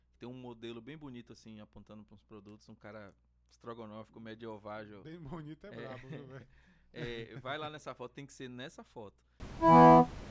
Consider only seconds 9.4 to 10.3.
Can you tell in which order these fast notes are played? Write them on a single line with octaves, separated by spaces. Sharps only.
E4 E3 B3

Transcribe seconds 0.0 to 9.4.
Tem um modelo bem bonito, assim, apontando para uns produtos. Um cara estrogonófico medievável. Bem bonito é, é brabo, viu, velho? É, vai lá nessa foto, tem que ser nessa foto.